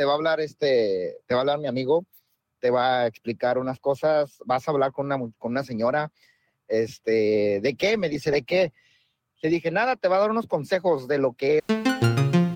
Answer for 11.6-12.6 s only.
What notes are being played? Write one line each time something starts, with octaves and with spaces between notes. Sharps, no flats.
A3
C4 F#6
A#2 F6
C#3 D#6
F3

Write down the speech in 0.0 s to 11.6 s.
va a hablar este, te va a hablar mi amigo, te va a explicar unas cosas, vas a hablar con una, con una señora, este, ¿de qué? Me dice, ¿de qué? Le dije, nada, te va a dar unos consejos de lo que